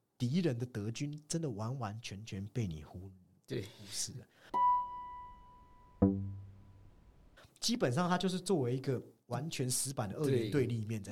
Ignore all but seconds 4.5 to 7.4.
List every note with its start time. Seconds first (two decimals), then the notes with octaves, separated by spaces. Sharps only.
4.54 B5
6.02 G2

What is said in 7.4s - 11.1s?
基本上，他就是作为一个完全死板的二元对立面在。